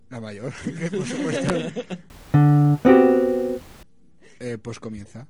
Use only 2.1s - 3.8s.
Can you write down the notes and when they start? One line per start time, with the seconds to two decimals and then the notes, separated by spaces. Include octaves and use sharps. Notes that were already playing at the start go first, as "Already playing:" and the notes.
2.34 D3
2.85 B3 C4 F#4 G4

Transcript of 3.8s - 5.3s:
Eh, pues comienza.